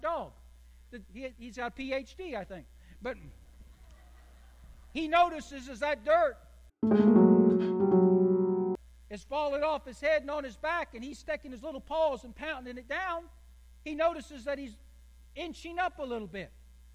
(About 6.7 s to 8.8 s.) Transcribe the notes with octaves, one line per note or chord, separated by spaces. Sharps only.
A3
G#3
A3
A#3
F#3
G3
F#3